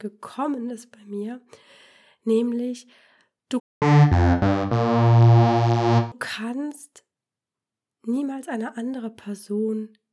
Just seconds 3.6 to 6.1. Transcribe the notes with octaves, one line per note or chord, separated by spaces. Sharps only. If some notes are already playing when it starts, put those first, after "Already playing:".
D3
F2
G2
A#2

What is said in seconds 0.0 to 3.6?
gekommen ist bei mir, nämlich du